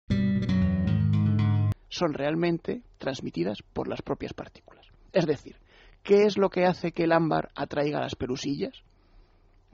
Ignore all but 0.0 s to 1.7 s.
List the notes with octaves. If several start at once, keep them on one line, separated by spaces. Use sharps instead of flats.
G2 B2 G3
B2
G3
F#2 F#3
E2
G#2 D#3
G#2
D3
G#2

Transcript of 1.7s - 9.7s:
son realmente transmitidas por las propias partículas. Es decir, ¿qué es lo que hace que el ámbar atraiga las pelusillas?